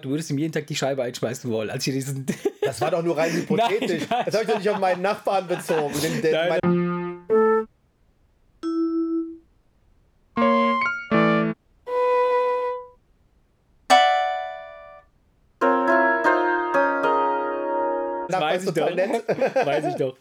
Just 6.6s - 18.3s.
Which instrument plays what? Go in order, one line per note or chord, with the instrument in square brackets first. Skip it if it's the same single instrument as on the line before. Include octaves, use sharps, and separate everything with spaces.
[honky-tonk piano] F3
[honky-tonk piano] A3 [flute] A4
[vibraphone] E4
[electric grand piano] A#3 C#5 [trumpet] C6
[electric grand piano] F6 C#7
[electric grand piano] E3 A3 [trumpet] D5
[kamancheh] B4
[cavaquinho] D5 E5 F#5 B5
[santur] C4 F4 A#4 C#5
E4 F4 C#6
D#4 F4 C5
C#4 D#6
G#4 A#4 D#5